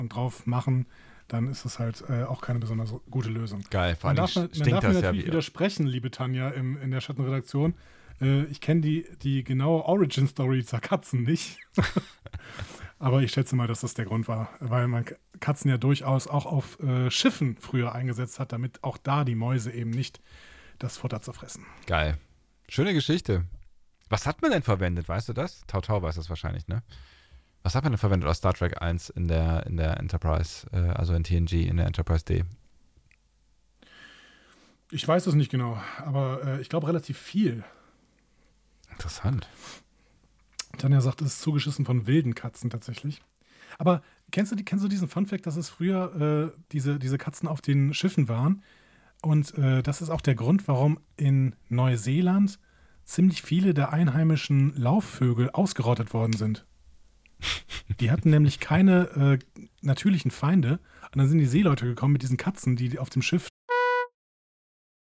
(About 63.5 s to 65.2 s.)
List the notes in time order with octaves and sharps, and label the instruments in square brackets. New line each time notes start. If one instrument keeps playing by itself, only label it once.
[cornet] B4